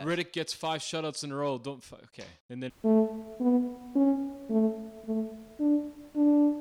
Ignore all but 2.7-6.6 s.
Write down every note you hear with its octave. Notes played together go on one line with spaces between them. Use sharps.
A3
B3
C#4
A3
A3
D4
D4